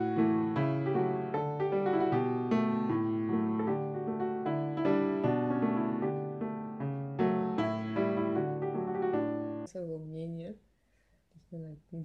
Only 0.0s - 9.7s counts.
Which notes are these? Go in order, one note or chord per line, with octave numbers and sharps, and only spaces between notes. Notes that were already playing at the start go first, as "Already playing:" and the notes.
Already playing: A2 F#4
E3 A3
C#3 E4
G4
F#3 A3 F#4
D3 A4
G4
G3
F#4
E4
F#4
B2 G4
A3
A2
F#3 A3
A4
D3 G4
F#4
A3
F#4
D3 E4
E4
G3 D4
B2 D4
C#4
A3
E4
D3 G4
A3
C#3
F#3 A3
A2 E4
G3 E4
E4
D3 F#4
G4
F#3 A3
F#4
G4
F#4
A2 D4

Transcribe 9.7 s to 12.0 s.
своего мнения. Не